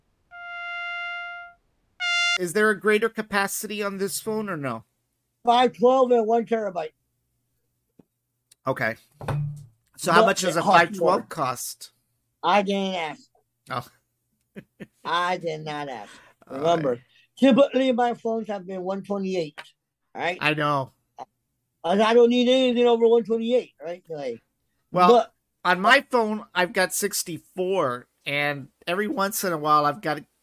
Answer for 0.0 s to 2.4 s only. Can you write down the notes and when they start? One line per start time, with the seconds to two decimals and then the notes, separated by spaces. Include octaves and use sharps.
0.33 F5
2.01 F5